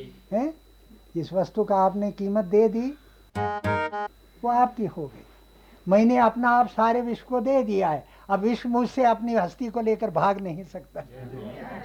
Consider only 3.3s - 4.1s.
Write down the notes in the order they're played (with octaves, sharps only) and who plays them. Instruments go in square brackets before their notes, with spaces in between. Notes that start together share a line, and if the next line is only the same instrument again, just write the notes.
[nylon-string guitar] G#2 [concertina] G#3
[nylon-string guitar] G#2 [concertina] D#4 A#4
[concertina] G#3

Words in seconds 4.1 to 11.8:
वो आपकी हो गई। मैंने अपना आप सारे विश्व को दे दिया है। अब विश्व मुझसे अपनी हस्ती को लेकर भाग नहीं सकता।